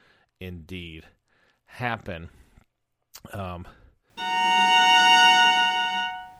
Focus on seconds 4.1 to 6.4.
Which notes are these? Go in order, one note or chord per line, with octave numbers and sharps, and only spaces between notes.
F#5 A#5